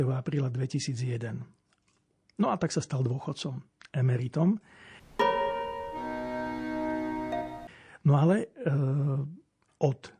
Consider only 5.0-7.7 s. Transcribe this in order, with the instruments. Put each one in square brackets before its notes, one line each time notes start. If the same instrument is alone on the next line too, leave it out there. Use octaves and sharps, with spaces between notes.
[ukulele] A#4 [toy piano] C#5 B5
[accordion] B2 D#4
[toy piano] F5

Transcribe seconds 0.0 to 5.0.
apríla 2001. No a tak sa stal dôchodcom, emeritom.